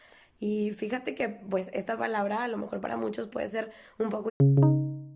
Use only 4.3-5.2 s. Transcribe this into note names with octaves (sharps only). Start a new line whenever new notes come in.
C#3
C#3
D#4